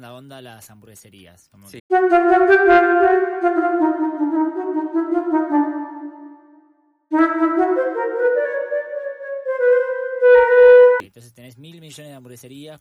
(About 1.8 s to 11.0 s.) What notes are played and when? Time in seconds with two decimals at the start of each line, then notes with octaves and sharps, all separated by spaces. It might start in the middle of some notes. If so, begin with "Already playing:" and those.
1.90 F#4
2.10 F4
2.28 F#4
2.47 G4
2.66 F4
2.99 G4
3.04 F#4
3.41 F4
3.55 E4
3.60 F4
3.79 D#4
3.98 D#4
4.17 D4
4.29 E4
4.35 D#4
4.55 F#4
4.73 D#4
4.93 E4
5.11 F4
5.30 D#4
5.49 D4
7.11 D#4
7.18 E4
7.38 E4
7.57 F#4
7.76 C5
7.94 A#4
8.13 A#4
8.19 B4
8.35 D5
8.45 C#5
8.70 D5
8.95 C#5
9.20 C#5
9.45 C5
9.59 B4
9.72 C5
10.21 B4
10.34 A#4
10.48 B4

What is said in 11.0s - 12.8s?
que entonces tenés mil millones de hamburgueserías